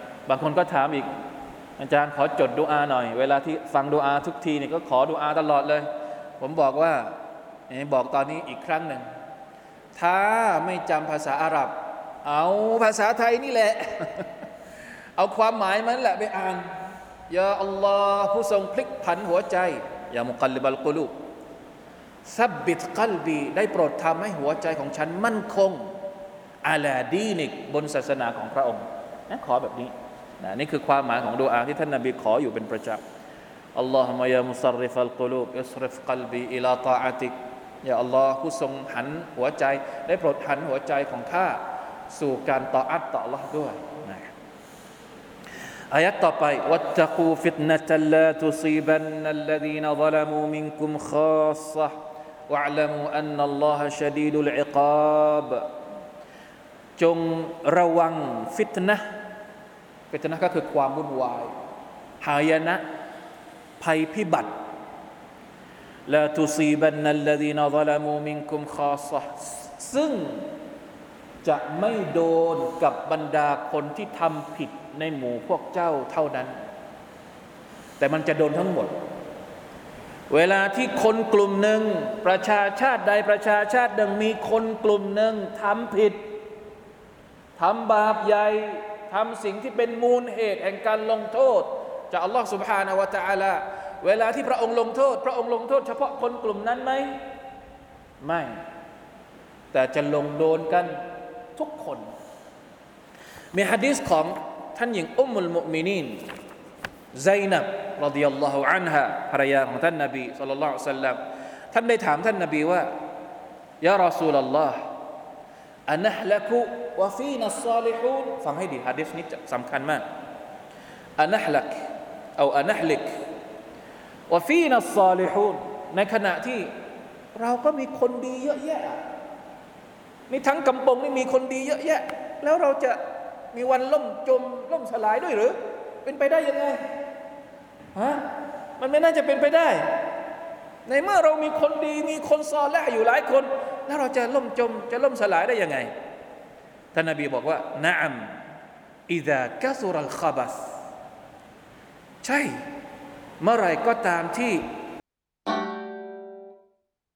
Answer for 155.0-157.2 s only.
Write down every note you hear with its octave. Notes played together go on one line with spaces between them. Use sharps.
G3 A3 F#4 G4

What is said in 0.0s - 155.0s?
บางคนก็ถามอีกอาจารย์ขอจดดูอาหน่อย เวลาที่ฟังดูอาทุกทีเนี่ยก็ขอดูอาตลอดเลยผมบอกว่าบอกตอนนี้อีกครั้งหนึ่งถ้าไม่จำภาษาอาหรับเอาภาษาไทยนี่แหละเอาความหมายมันแหละไปอ่านยาอัลลอฮ์ผู้ทรงพลิกผันหัวใจอย่ามุกัลลิบัลกุลูซับบิตกัลบีได้โปรดทำให้หัวใจของฉันมั่นคงอาลาดีนิกบนศาสนาของพระองค์นะขอแบบนี้นะนี่คือความหมายของดูอาที่ท่านนาบีขออยู่เป็นประจำอัลลอฮฺมายามุสริฟัลกลูบอิสริฟกัลบีอิลาตาอาติกอย่าอัลลอฮ์ผู้ทรงหันหัวใจได้โปรดหันหัวใจของข้าสู่การต่ออัตต่อัลลอฮ์ด้วย อายัดต่อไป واتقوا فتنة لا تصيبن الذين ظلموا منكم خاصة واعلموا أن الله شديد العقاب จงระวังฟิตนะฟิตนะก็คือความวุ่นวายหายนะภัยพิบัติ لا تصيبن الذين ظلموا منكم خاصة ซึ่งจะไม่โดนกับบรรดาคนที่ทำผิดในหมู่พวกเจ้าเท่านั้นแต่มันจะโดนทั้งหมดเวลาที่คนกลุ่มหนึ่งประชาชาติใดประชาชาติหนึ่งมีคนกลุ่มหนึ่งทำผิดทำบาปใหญ่ทำสิ่งที่เป็นมูลเหตุแห่งการลงโทษ จากอัลลอฮ์ سبحانه และ تعالى เวลาที่พระองค์ลงโทษ พระองค์ลงโทษ เฉพาะคนกลุ่มนั้นไหมไม่แต่จะลงโดนกันทุกคนมีฮะดีษของท่านหญิงอุมมุลมุมินีนไซนับรดิยัลลอฮุอันฮะภรรยาของท่านนบีสัลลัลลอฮุอะลัยฮิวะสัลลัมท่านได้ถามท่านนบีว่ายารอซูลลลอฮ์อันนะละกุวะฟีนัสซาลิฮูนฟังให้ดีฮะดีษนี้สำคัญมากอันนะลักเอาอันนะลิกวะฟีนัสซาลิฮูนในขณะที่เราก็มีคนดีเยอะแยะนี่ทั้งกำปงนี่มีคนดีเยอะแยะแล้วเราจะมีวันล่มจมล่มสลายด้วยหรือเป็นไปได้ยังไงฮะมันไม่น่าจะเป็นไปได้ในเมื่อเรามีคนดีมีคนซอและอยู่หลายคนล้วเราจะล่มจม จะล่มสลายได้ยังไงท่านนบีบอกว่านะอัมอิดะกัสุรัลขบัสใช่เมื่อไรก็ตามที่